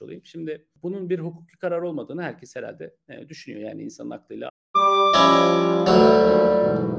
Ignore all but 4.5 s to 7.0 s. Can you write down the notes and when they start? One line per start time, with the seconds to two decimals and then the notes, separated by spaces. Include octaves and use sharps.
4.76 G3 D6
5.14 F3 G3 C#4 E4 D#5
5.86 D2 E3 F#3 G3 A3 F#4
6.20 D#2 F3
6.62 G#2 B2 E3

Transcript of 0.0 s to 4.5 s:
olayım. Şimdi bunun bir hukuki karar olmadığını herkes herhalde e, düşünüyor. Yani insanın aklıyla